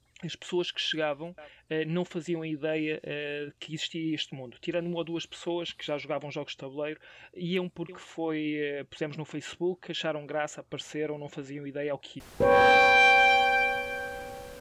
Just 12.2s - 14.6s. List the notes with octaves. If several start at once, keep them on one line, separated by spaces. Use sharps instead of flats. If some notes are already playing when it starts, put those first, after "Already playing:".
B4 C#5 G5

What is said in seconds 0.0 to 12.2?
as pessoas que chegavam uh, não faziam a ideia uh, que existia este mundo. Tirando uma ou duas pessoas que já jogavam jogos de tabuleiro, iam porque foi, uh, pusemos no Facebook, acharam graça, apareceram, não faziam ideia ao que